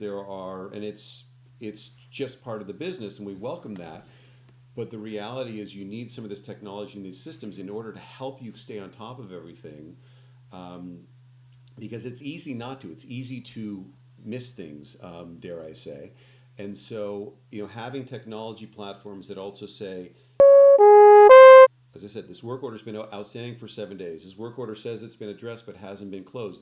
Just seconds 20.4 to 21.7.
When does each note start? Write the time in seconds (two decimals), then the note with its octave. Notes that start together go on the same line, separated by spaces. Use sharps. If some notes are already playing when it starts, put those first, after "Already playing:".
Already playing: C#5
20.78 G#4
21.29 C5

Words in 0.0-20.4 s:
There are, and it's it's just part of the business, and we welcome that. But the reality is, you need some of this technology and these systems in order to help you stay on top of everything, um, because it's easy not to. It's easy to miss things, um, dare I say. And so, you know, having technology platforms that also say,